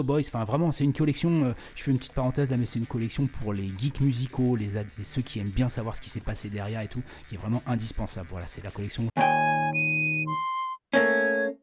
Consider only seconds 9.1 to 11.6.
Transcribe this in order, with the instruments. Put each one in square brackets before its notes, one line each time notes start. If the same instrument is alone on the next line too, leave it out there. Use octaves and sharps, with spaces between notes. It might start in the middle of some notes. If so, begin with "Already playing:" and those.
[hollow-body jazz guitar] D#2 A#2 G5 [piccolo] G#5
[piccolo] D#7
C6
[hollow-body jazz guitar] A3 A#3 C#4 [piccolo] G#6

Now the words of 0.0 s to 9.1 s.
Boys. Enfin, vraiment, c'est une collection. euh, je fais une petite parenthèse là, mais c'est une collection pour les geeks musicaux, les, ceux qui aiment bien savoir ce qui s'est passé derrière et tout, qui est vraiment indispensable. Voilà, c'est la collection.